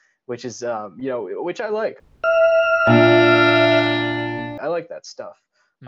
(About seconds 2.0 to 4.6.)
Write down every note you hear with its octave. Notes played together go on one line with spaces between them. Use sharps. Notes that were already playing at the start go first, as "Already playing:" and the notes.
E5 F6
A#2 D4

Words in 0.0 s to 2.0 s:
which is um you know which i like.